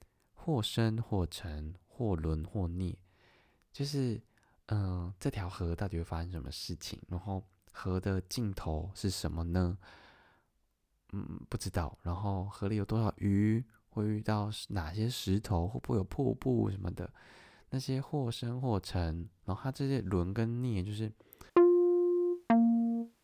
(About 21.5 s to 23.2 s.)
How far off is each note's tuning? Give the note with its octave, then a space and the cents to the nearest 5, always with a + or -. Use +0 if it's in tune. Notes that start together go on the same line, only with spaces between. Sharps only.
F4 +15
A#3 -10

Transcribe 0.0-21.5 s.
或深或沉，或轮或涅，就是，嗯，这条河到底会发生什么事情？然后河的尽头是什么呢？嗯，不知道。然后河里有多少鱼？会遇到哪些石头？会不会有瀑布什么的？那些或深或沉，然后它这些轮跟涅，就是